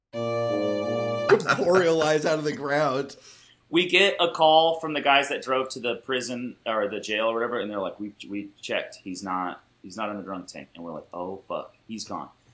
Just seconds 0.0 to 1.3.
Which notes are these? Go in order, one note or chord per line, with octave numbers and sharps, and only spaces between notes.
A#2 D5
G#2
A#2